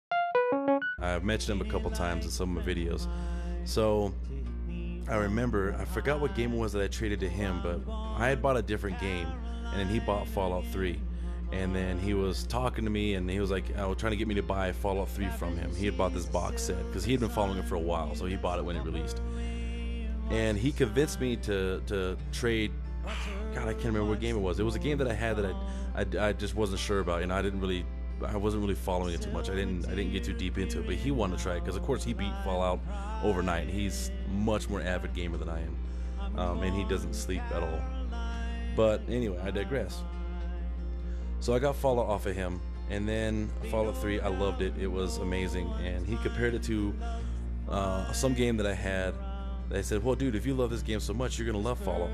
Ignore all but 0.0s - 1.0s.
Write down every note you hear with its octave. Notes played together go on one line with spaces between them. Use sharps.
F5
B4
C#4
C#4
F#6